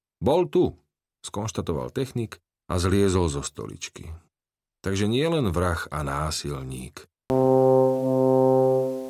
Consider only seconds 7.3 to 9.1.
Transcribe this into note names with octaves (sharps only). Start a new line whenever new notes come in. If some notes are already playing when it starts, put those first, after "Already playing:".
Already playing: C3
C3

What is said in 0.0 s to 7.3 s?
bol tu, skonštatoval technik a zliezol zo stoličky. Takže nie len vrah a násilník,